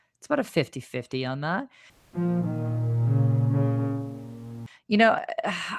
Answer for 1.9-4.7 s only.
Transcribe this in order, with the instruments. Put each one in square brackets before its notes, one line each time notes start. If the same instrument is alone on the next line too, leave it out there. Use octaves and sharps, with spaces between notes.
[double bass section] A#2 F3
D#3
C#3
C#3
A#2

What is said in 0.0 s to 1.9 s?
It's about a 50 50 on that.